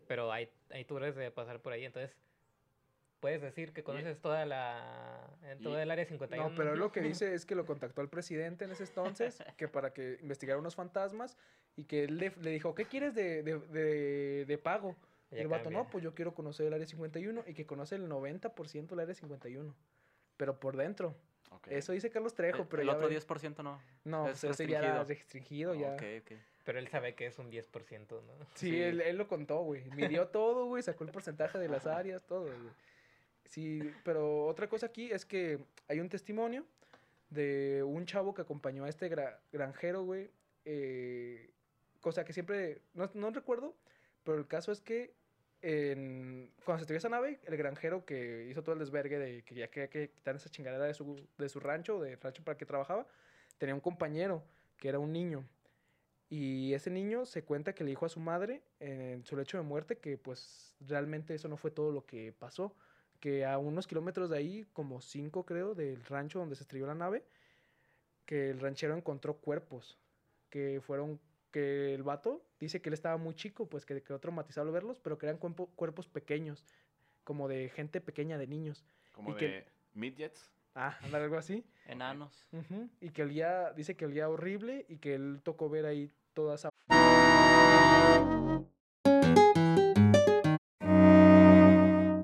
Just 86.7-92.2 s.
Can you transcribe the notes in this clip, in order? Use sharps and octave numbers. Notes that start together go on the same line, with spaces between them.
F#1 B2 E3 D#4 A#5
C#4
E2
G#4
E3
G4
G#2
D5
G#4
D#3
F#2 D#4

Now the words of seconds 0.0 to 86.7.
Pero hay, hay tours de pasar por ahí, entonces puedes decir que conoces toda la eh, todo y- el área 51. No, pero lo que dice es que lo contactó al presidente en ese entonces, que para que investigara unos fantasmas y que él le, le dijo, ¿qué quieres de, de, de- de pago? Y el vato, cambia. no, pues yo quiero conocer el área 51 y que conoce el 90% del área 51. Pero por dentro. Ok. Eso dice Carlos Trejo, Eh, pero el ya otro ve- 10% no. No, es pues ese ya era restringido. restringido, ya. Ok, ok. Pero él sabe que es un 10%, ¿no? Sí, Sí. Él, él lo contó, güey. Midió todo, güey, sacó el porcentaje de las áreas, todo, güey. Sí, pero otra cosa aquí es que hay un testimonio de un chavo que acompañó a este gra- granjero, güey. eh, cosa que siempre, no, no recuerdo, pero el caso es que en- cuando se estrelló esa nave, el granjero que hizo todo el desvergue de que ya quería que quitar esa chingadera de su, rancho, del rancho para que trabajaba, tenía un compañero que era un niño. Y ese niño se cuenta que le dijo a su madre en su lecho de muerte que pues realmente eso no fue todo lo que pasó. Que a unos kilómetros de ahí, como cinco creo, del rancho donde se estrelló la nave, que el ranchero encontró cuerpos. Que fueron, que el vato dice que él estaba muy chico, pues que quedó traumatizado al verlos, pero que eran cuerpo- cuerpos pequeños, como de gente pequeña, de niños. Como y que- de midgets. Ah, andar algo así. Enanos. Y que olía, dice que olía horrible y que él tocó ver ahí toda esa